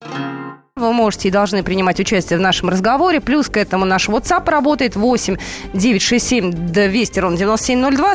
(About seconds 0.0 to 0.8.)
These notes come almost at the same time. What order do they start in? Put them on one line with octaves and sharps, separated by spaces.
A#3 E3 F3 C4 C#3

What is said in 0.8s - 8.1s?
Вы можете и должны принимать участие в нашем разговоре. Плюс к этому наш WhatsApp работает 8 967 200 ровно 9702.